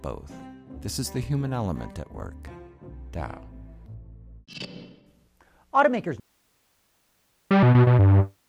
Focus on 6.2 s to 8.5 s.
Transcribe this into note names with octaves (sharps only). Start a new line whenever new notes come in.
G3
B2
B2
B2
G2